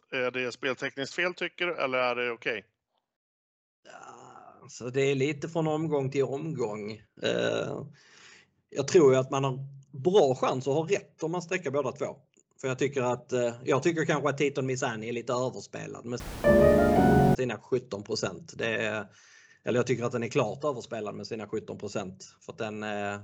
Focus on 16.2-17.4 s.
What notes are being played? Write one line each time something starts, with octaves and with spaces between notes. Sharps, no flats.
D#2 D3 F3 G#3 D5
D#5
F5
D#2 C#3 F#3 F#5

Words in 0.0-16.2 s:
Är det speltekniskt fel tycker du eller är det okej? Okay? Ja, så det är lite från omgång till omgång. Eh, jag tror ju att man har bra chans att ha rätt om man sträcker båda två. För jag tycker att, eh, jag tycker kanske att Titon Misani är lite överspelad med